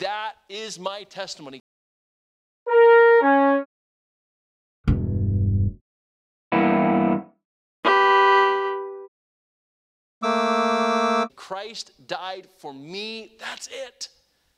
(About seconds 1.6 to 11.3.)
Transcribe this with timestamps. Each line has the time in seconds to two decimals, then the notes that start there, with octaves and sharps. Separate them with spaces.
2.68 A#4
3.22 C#4
4.88 E1 G2
6.52 G2 E3 A#3 B3 E4
7.84 G4 B4
10.23 A3 A#3 D6 E6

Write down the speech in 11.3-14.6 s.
Christ died for me. That's it.